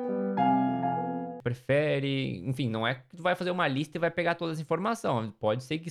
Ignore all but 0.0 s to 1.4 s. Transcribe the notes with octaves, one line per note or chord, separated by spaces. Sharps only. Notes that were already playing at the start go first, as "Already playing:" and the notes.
Already playing: B3 G5
G3
C3 F5 G#5
F2
F5 G#5
B3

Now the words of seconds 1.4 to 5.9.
prefere, enfim, não é que tu vai fazer uma lista e vai pegar todas as informações, pode ser que